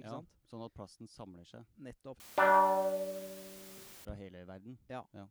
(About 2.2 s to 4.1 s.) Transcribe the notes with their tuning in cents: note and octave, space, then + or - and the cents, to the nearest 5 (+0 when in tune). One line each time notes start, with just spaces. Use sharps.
G3 -40 D4 +0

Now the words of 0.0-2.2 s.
ikke ja, sant? Sånn at plasten samler seg Nettopp.